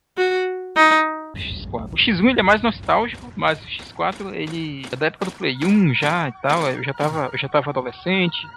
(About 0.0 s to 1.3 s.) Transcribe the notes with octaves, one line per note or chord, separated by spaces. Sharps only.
F#4
D#4